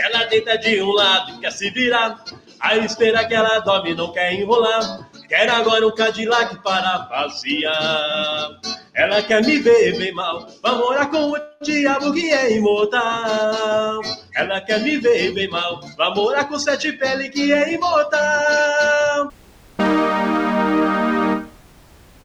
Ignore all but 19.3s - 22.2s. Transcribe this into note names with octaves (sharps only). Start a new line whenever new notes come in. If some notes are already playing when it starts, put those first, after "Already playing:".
G3 A#3 D#4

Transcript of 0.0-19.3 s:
ela deita de um lado, quer se virar. A esteira que ela dorme não quer enrolar. Quer agora um Cadillac para passear. Ela quer me ver bem mal, vai morar com o diabo que é imortal. Ela quer me ver bem mal, vai morar com sete pele que é imortal.